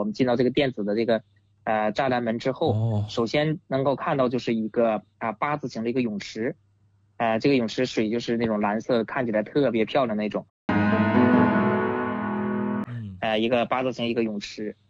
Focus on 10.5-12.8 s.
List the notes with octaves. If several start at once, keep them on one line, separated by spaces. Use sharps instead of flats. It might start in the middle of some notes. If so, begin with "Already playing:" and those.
G#2 G#3
A2 A3
B2 B3
G#3
A2 A3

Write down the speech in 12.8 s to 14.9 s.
嗯，呃，一个八字形一个泳池。